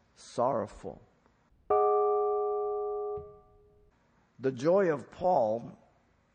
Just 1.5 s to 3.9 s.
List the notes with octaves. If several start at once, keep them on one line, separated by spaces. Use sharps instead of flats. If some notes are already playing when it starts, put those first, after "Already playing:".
G#4 D#5 F#5 D6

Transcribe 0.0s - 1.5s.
sorrowful.